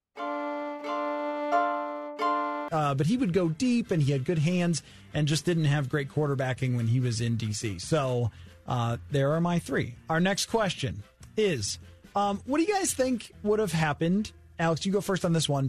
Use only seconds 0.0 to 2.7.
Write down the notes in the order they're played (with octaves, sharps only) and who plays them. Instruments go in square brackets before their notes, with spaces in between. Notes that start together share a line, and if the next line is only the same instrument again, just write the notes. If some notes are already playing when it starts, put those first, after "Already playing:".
[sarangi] D4 [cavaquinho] A4 D5 F5 C6
[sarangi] D4 [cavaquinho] A4 D5 F5 C6
[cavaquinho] A4 D5 F5 C6
[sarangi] D4 [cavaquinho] A4 D5 F5 C6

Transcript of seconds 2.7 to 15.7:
Uh, but he would go deep and he had good hands and just didn't have great quarterbacking when he was in DC. So uh, there are my three. Our next question is um, what do you guys think would have happened? Alex, you go first on this one.